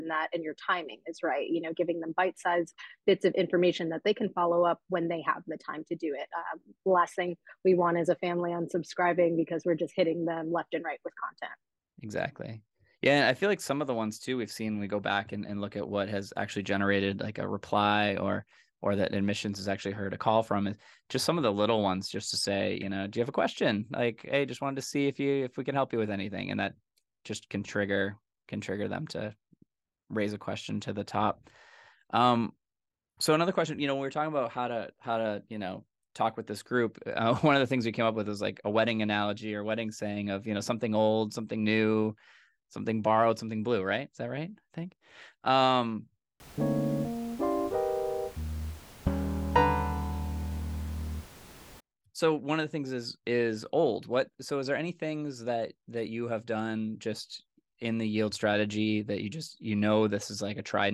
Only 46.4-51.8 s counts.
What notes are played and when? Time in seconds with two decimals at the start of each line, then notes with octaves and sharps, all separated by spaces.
46.58 D3 A3 A#3 C4 D#4 C#5
47.05 A#3
47.39 C#4 E4 G4 D5 F5 C6
47.71 G4 A#4 B4 D#5 G5
48.37 D#2
49.06 D#2 G3 C#4
49.56 D3 B4 A#5